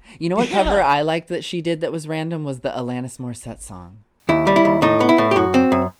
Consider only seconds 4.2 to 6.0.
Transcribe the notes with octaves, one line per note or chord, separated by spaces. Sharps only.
D#2 E4
G3
E4
D#2
A2 D#4
B3
E4
A2
G4
F#2 F#4
C4
F#2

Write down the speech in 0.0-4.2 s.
You know what Yeah. cover I liked that she did that was random was the Alanis Morissette song.